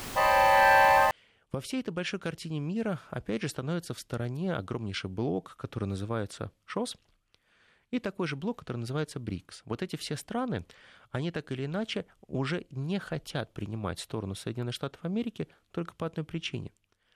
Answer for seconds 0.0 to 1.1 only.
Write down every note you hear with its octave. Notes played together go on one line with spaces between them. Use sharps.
C5 C#5 D#5 G5 A5 B5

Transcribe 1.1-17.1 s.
Во всей этой большой картине мира, опять же, становится в стороне огромнейший блок, который называется ШОС. и такой же блок, который называется БРИКС. Вот эти все страны, они так или иначе уже не хотят принимать сторону Соединенных Штатов Америки только по одной причине.